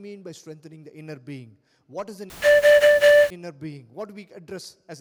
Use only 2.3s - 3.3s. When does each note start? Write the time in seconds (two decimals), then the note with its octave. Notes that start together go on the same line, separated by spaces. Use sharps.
2.44 D5
2.62 D5
2.81 D5
3.01 D5